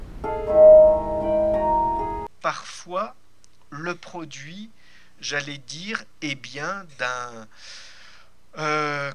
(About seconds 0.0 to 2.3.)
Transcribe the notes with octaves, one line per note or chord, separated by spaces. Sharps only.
G#4 A4 F5
D#3 G#3 D#4 E4
G#3 E4 G5 B5
F#4 G#5 A#5
G#4 F5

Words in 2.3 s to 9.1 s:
parfois le produit, j'allais dire, eh bien, d'un euh,